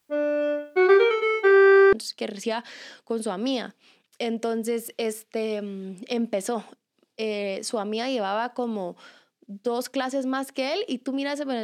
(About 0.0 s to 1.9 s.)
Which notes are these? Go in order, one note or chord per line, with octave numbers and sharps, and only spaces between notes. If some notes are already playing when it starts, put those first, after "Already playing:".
D4
F#4
G4
A#4
A4
A4
G4